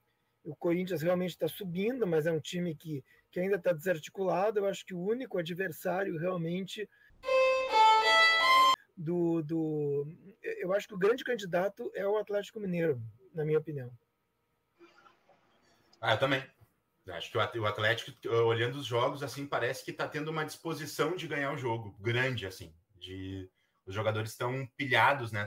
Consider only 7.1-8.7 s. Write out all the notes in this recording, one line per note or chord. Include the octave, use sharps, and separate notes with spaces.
C5
A4
E5
C6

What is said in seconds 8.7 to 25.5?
do, do. Eu acho que o grande candidato é o Atlético Mineiro, na minha opinião. Ah, eu também. Acho que o Atlético, olhando os jogos, assim, parece que está tendo uma disposição de ganhar o jogo, grande, assim. De os jogadores estão pilhados, né?